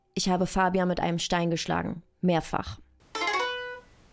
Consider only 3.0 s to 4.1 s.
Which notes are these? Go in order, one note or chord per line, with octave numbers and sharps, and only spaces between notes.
A4
F4
G#4
F#4
B4